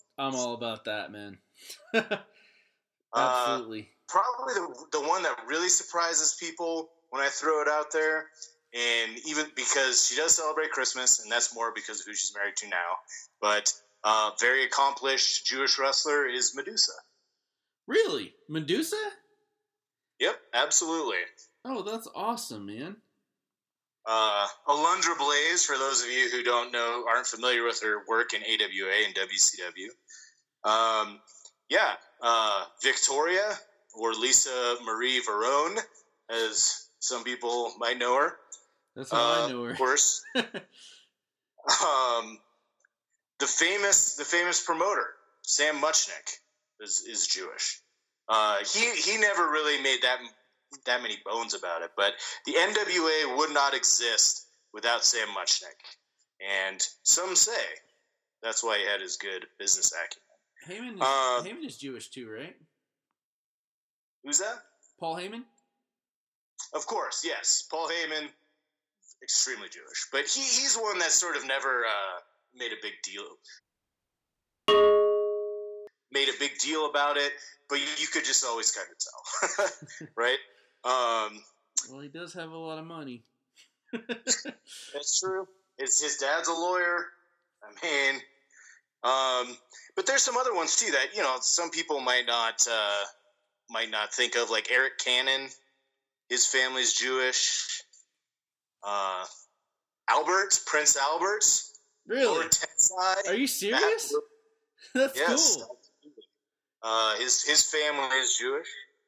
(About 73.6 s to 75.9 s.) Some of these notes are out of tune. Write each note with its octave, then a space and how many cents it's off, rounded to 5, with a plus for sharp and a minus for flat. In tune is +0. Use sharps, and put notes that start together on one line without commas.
G#4 +0 D#5 +0 C#6 +0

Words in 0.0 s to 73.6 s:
I'm all about that, man. Uh, Absolutely. probably the, the one that really surprises people when I throw it out there, and even because she does celebrate Christmas, and that's more because of who she's married to now, but uh, very accomplished Jewish wrestler is Medusa. really? Medusa? Yep, absolutely. Oh, that's awesome, man. Uh, Alundra Blaze, for those of you who don't know, aren't familiar with her work in AWA and WCW. Um, yeah, uh, Victoria, or Lisa Marie Varon, as some people might know her. That's how Uh, I know Of her. course. um, the famous, the famous promoter, Sam Muchnick, is, is Jewish. Uh, he he never really made that that many bones about it, but the NWA would not exist without Sam Muchnick, and some say that's why he had his good business acumen. Heyman is, Uh, Heyman is Jewish too, right? Who's that? Paul Heyman? Of course, yes. Paul Heyman, extremely Jewish, but he, he's one that sort of never uh, made a big deal